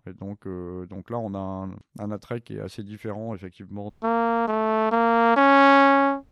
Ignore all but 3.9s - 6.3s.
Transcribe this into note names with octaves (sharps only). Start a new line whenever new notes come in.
A#3
A3
A#3
C#4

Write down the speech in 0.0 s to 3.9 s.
Et donc, euh, donc là, on a un, un attrait qui est assez différent, effectivement,